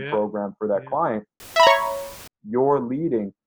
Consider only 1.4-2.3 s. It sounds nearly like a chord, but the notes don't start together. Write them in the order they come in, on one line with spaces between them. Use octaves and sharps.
E5 B5 A#5 C#5 C#6